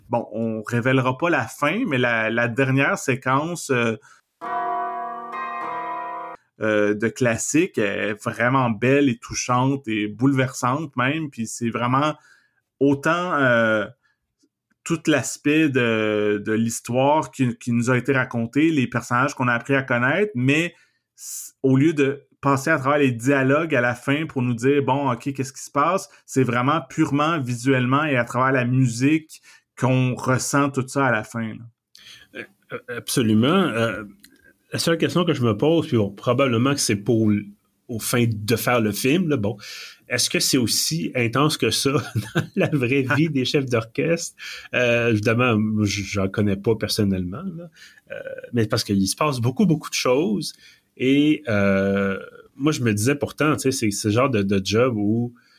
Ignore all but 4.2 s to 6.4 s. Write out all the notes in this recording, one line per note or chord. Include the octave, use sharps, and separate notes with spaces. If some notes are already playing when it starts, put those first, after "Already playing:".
E3 A#3 F#4
G4 C5 D#5 C6
E3 A#4 D#5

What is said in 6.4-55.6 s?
de classique est vraiment belle et touchante et bouleversante même puis c'est vraiment autant tout l'aspect de, de l'histoire qui, qui nous a été raconté les personnages qu'on a appris à connaître mais au lieu de passer à travers les dialogues à la fin pour nous dire bon ok qu'est-ce qui se passe? C'est vraiment purement visuellement et à travers la musique qu'on ressent tout ça à la fin euh, euh, absolument. Euh, la seule question que je me pose puis probablement que c'est pour au fin de faire le film là, bon est-ce que c'est aussi intense que ça dans la vraie vie des chefs d'orchestre? Évidemment j'en connais pas personnellement mais parce qu'il se passe beaucoup beaucoup de choses et euh, moi, je me disais pourtant, tu sais, c'est ce genre de, de job où